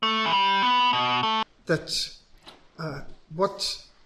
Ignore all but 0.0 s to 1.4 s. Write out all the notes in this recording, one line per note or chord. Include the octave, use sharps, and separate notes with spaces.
A3
E3
G3
B3
B2
A3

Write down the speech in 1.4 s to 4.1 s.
that uh, what